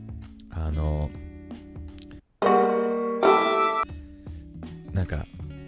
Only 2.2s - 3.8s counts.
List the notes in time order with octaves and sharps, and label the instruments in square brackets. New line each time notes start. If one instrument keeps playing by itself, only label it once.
[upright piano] G3 A#3 C#6 [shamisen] G#3 F#4
[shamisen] G3 E4 G4 [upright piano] A4 [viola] E5 D6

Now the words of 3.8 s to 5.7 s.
なんか、